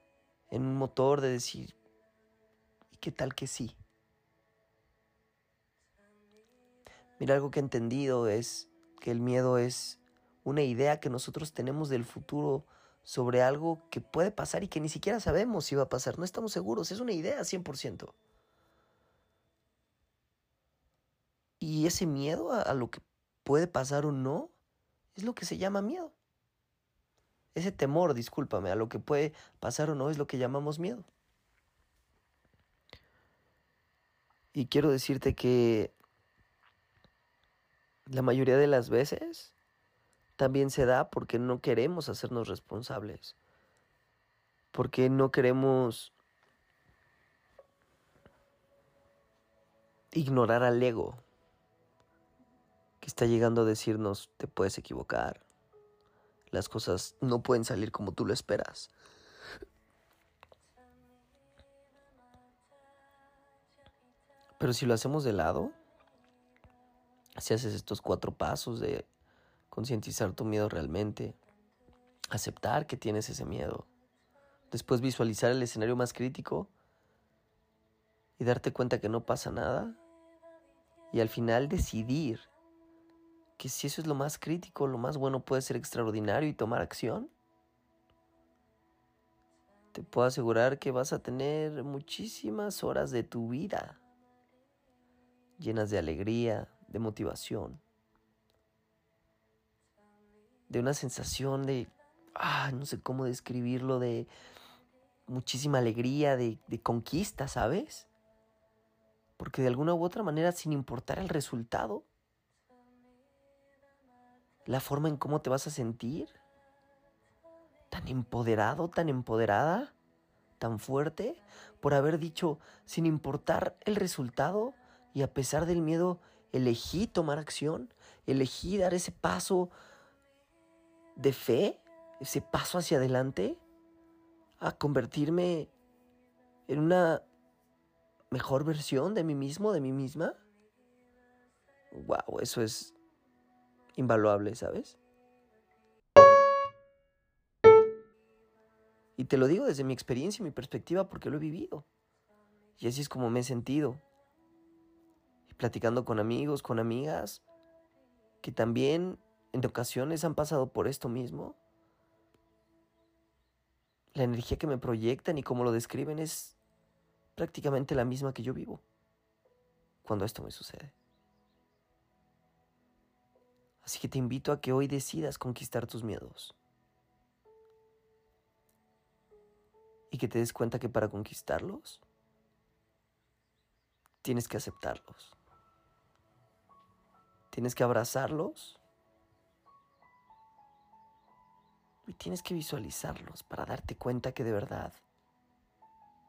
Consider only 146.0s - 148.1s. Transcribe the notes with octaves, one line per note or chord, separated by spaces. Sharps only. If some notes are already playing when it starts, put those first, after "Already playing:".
C#5
A4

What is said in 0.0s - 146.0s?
en un motor de decir, ¿y qué tal que sí? Mira, algo que he entendido es que el miedo es una idea que nosotros tenemos del futuro sobre algo que puede pasar y que ni siquiera sabemos si va a pasar. No estamos seguros, es una idea 100%. Y ese miedo a, a lo que puede pasar o no es lo que se llama miedo. Ese temor, discúlpame, a lo que puede pasar o no es lo que llamamos miedo. Y quiero decirte que la mayoría de las veces también se da porque no queremos hacernos responsables. Porque no queremos ignorar al ego que está llegando a decirnos te puedes equivocar, las cosas no pueden salir como tú lo esperas. Pero si lo hacemos de lado, si haces estos cuatro pasos de concientizar tu miedo realmente, aceptar que tienes ese miedo, después visualizar el escenario más crítico y darte cuenta que no pasa nada, y al final decidir que si eso es lo más crítico, lo más bueno puede ser extraordinario y tomar acción, te puedo asegurar que vas a tener muchísimas horas de tu vida llenas de alegría, de motivación, de una sensación de, ah, no sé cómo describirlo, de muchísima alegría, de, de conquista, ¿sabes? Porque de alguna u otra manera, sin importar el resultado, la forma en cómo te vas a sentir, tan empoderado, tan empoderada, tan fuerte, por haber dicho, sin importar el resultado y a pesar del miedo, elegí tomar acción, elegí dar ese paso de fe, ese paso hacia adelante, a convertirme en una mejor versión de mí mismo, de mí misma. Wow, eso es invaluable, ¿sabes?